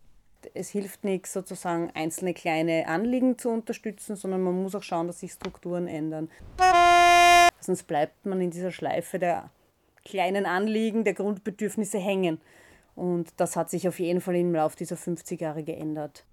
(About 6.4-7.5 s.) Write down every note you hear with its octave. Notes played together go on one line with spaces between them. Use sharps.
F#4
F4